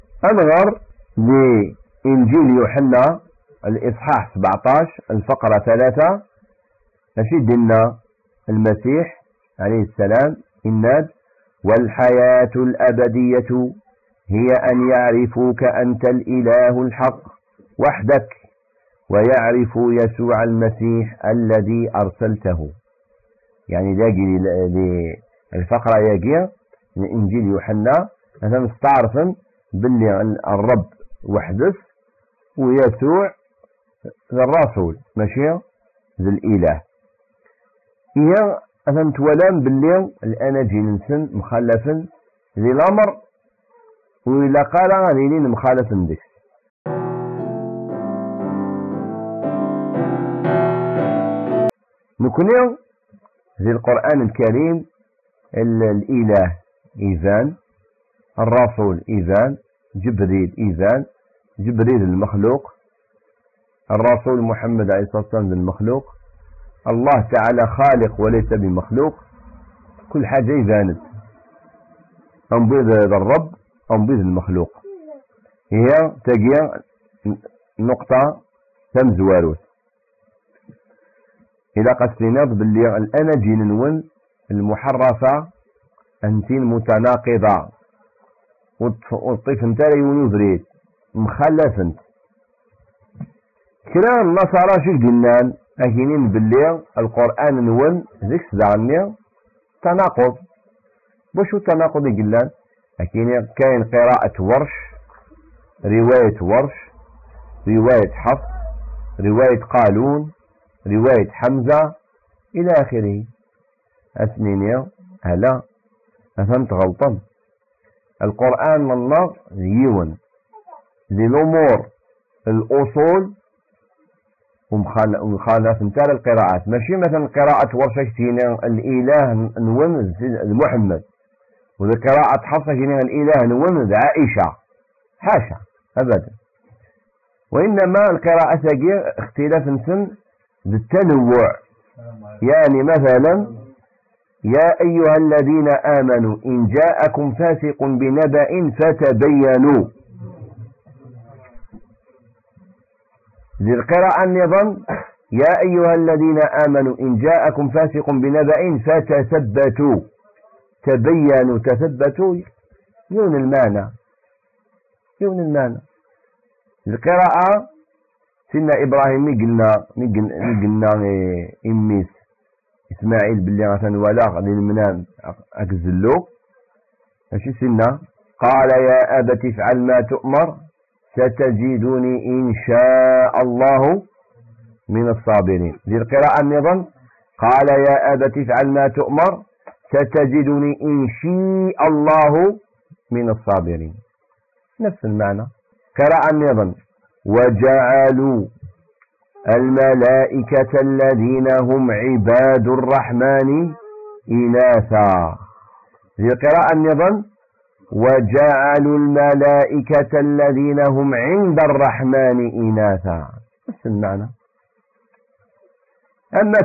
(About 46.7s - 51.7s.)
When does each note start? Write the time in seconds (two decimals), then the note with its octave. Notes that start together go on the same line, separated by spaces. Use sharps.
46.86 E2 B2 B3
47.37 C3 F3 A3
47.88 A2 G3 C4
48.40 G2 D3 G3 C4
48.91 A2 E3 A3
49.42 D3 G3 C4 E4
49.93 E2 C3 F3 B3 D4
50.44 E2 B2 B3 E4
50.96 A2 E3 B3 D4
51.46 B2 A3 E4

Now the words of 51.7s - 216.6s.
نكوني ذي القرآن الكريم الإله إيذان الرسول إيذان جبريل إيذان جبريل المخلوق الرسول محمد عليه الصلاة والسلام المخلوق الله تعالى خالق وليس بمخلوق. كل حاجة يبانت أنبيض الرب أنبيض المخلوق. هي تجي نقطة تم زواروس إذا قسينا باللي الأناجيل نون المحرفة أنتين متناقضة. والطيف نتاعي يبريد مخلف انت كلا النصارى شو قلنا أكينين باللي القرآن نون ذيك سدعني تناقض. بشو التناقض يقلان أكينين كاين قراءة ورش رواية ورش رواية حفص رواية قالون رواية حمزة إلى آخره. أثنين هلا أفهمت غلطا؟ القرآن الله يون. ذي الأمور الأصول ومخالف نتاع القراءات. ماشي مثلا قراءة ورشة كتينا الإله نون محمد وذي قراءة حفصة كتينا الإله نون عائشة. حاشا أبدا. وإنما القراءة تجي اختلاف سن بالتنوع. يعني مثلا يا أيها الذين آمنوا إن جاءكم فاسق بنبأ فتبينوا. للقراءة النظام يا أيها الذين آمنوا إن جاءكم فاسق بنبأ فتثبتوا. تبينوا تثبتوا يون المعنى. يون المعنى. القراءة سيدنا إبراهيم قلنا قلنا إميس إسماعيل باللي ولا غادي المنام أكزلو أشي سنة قال يا أبت افعل ما تؤمر. ستجدني إن شاء الله من الصابرين. ذي القراءة النظام قال يا أبت افعل ما تؤمر. ستجدني إن شاء الله من الصابرين. نفس المعنى. قراءة النظام وجعلوا الملائكة الذين هم عباد الرحمن إناثا. في قراءة النظام وجعلوا الملائكة الذين هم عند الرحمن إناثا. نفس المعنى. أما